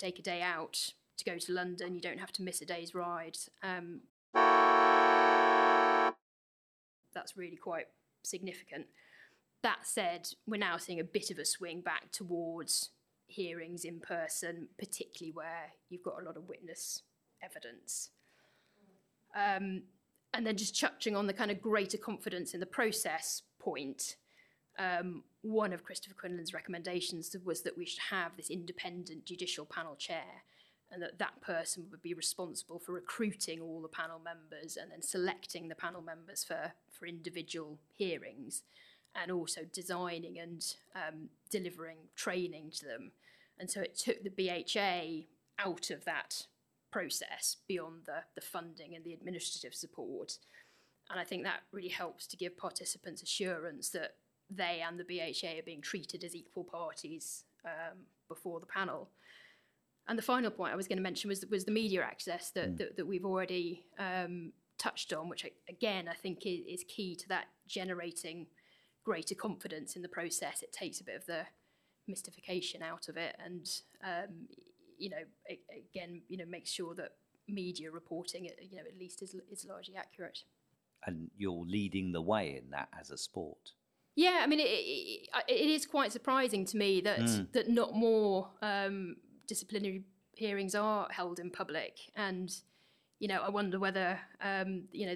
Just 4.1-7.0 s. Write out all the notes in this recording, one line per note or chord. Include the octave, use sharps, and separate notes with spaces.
A#3 E4 F#4 A4 C#5 G5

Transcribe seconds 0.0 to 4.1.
take a day out to go to London, you don't have to miss a day's ride. Um,